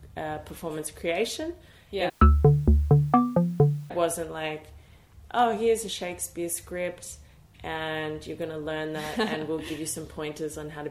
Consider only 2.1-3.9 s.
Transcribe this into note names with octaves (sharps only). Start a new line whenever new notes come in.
D2 E6
D3
D2
D3
B3 D6
F3
D3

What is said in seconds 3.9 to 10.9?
It wasn't like, oh, here's a Shakespeare script and you're going to learn that and we'll give you some pointers on how to